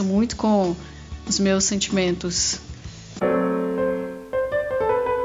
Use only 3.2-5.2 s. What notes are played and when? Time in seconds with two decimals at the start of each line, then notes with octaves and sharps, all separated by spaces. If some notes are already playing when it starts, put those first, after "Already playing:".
3.21 F#3 A3 C4 D5
3.78 C5
4.33 C5
4.52 D5
4.71 C5
4.80 A4
4.89 B4
5.06 B4